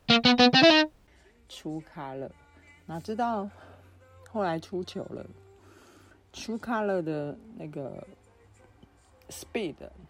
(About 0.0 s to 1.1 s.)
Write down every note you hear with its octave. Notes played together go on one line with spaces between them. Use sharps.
A#3
B3
B3
C4
E4
D#4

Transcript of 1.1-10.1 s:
出卡了。哪知道后来出糗了，出卡了的那个 speed